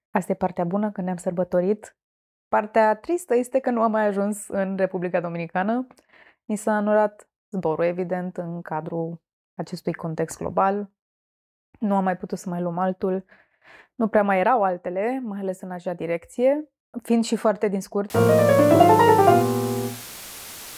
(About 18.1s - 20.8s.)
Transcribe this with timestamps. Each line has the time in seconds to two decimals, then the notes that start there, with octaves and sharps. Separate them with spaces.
18.14 A2 F3 A#3 A#4
18.29 D#5
18.39 D5
18.49 C#5
18.58 D4 D5
18.70 G#2 D#3 F#3 E4 E5
18.80 F4 F5
18.89 A4 A5
18.99 A#4 A#5
19.08 A4 A5
19.18 G4 G5
19.27 A#2 G3 B3 F4 F5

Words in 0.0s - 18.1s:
Asta e partea bună că ne-am sărbătorit. Partea tristă este că nu am mai ajuns în Republica Dominicană Ni s-a anulat zborul, evident, în cadrul acestui context global. Nu am mai putut să mai luăm altul. Nu prea mai erau altele, mai ales în acea direcție, fiind și foarte din scurt,